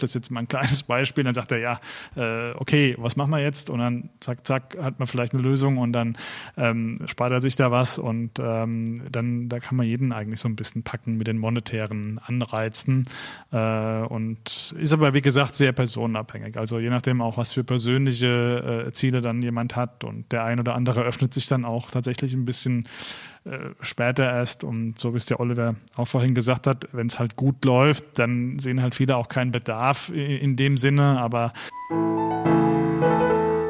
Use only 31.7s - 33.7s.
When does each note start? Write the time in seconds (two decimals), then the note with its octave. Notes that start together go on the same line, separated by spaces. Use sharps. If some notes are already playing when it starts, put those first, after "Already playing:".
Already playing: B5
31.90 A2 E3 A3
32.17 A5
32.31 F#5
32.45 E2 C#3 E3 A3 E5
33.02 E2 E3 A3 B4
33.10 A4
33.20 B4
33.30 A4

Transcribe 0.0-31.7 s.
das ist jetzt mal ein kleines Beispiel, dann sagt er, ja, äh, okay, was machen wir jetzt? Und dann zack, zack, hat man vielleicht eine Lösung und dann ähm, spart er sich da was und äh, ähm, dann da kann man jeden eigentlich so ein bisschen packen mit den monetären Anreizen äh, und ist aber wie gesagt sehr personenabhängig. Also je nachdem auch, was für persönliche äh, Ziele dann jemand hat und der ein oder andere öffnet sich dann auch tatsächlich ein bisschen äh, später erst. Und so wie es der Oliver auch vorhin gesagt hat, wenn es halt gut läuft, dann sehen halt viele auch keinen Bedarf in dem Sinne, aber